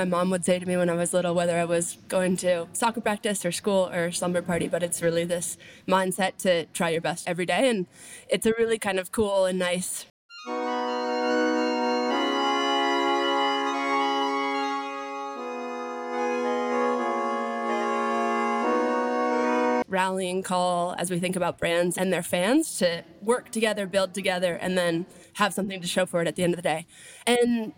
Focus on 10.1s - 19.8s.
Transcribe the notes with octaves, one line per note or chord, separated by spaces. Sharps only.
F6
D#6
B3 D#4 F#4 C#6
C#6
B5
F6
F#6
F6
F6
F#6
F6
F6
C#4 F4 G#4 B5
D#6
C#4 G#4 C#6
A#5
B5
B5
C#6
F6
D#6
C#6
D#6
B3 F4 G#4
F#5
G#5
D#5
C#5
A#3 F4 G#4
D#5
C#5
B3 D#4 F#4
A#4
B4